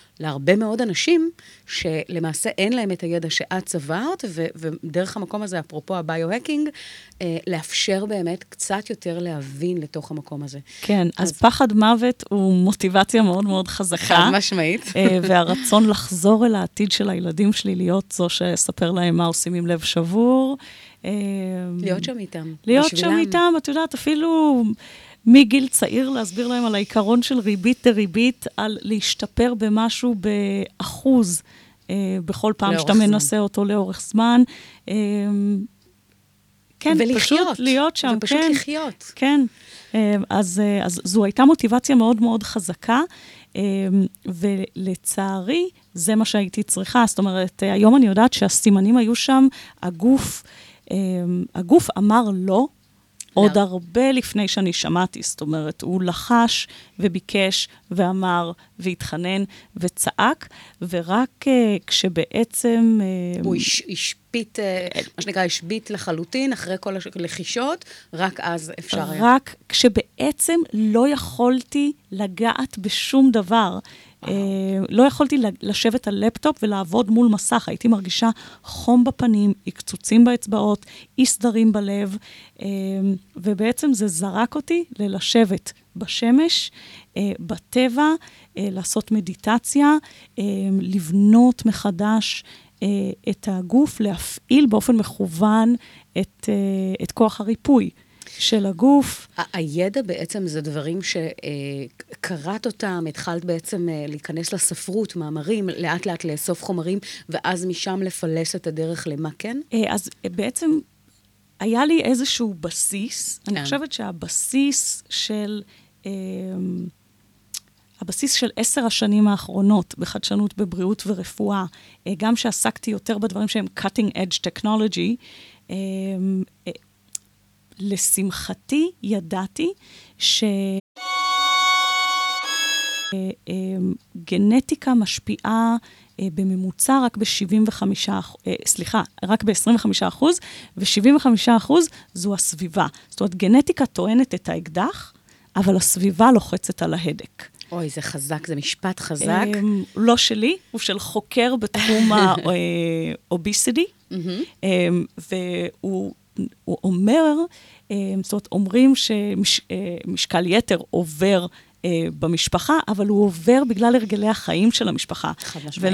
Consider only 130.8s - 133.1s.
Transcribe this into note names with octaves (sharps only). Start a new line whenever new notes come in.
F#5 C#6
E6 G#6